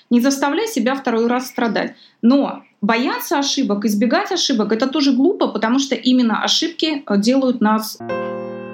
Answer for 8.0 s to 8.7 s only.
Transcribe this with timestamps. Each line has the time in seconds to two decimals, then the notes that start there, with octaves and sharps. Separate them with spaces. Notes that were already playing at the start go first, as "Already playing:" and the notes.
Already playing: A#2
8.09 G3 C5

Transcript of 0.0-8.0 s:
Не заставляй себя второй раз страдать. Но бояться ошибок, избегать ошибок— это тоже глупо, потому что именно ошибки э, делают нас